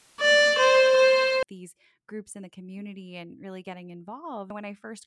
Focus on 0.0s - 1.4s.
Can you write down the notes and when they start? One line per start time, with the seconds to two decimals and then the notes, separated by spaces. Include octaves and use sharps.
0.20 D5
0.58 C5
0.96 C5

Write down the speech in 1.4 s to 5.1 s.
these groups in the community and really getting involved. When I first